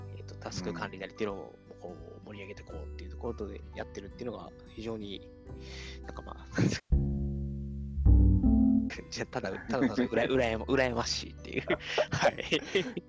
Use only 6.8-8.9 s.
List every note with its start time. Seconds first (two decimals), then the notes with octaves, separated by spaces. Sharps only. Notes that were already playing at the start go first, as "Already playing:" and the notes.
6.92 C#2
8.05 B1 G2 D4
8.43 A3 C4